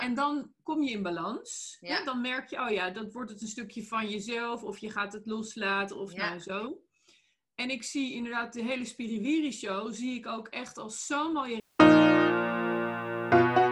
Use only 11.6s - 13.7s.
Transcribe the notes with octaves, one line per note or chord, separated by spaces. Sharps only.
A#2 F3 D#4
B2 F4
F#4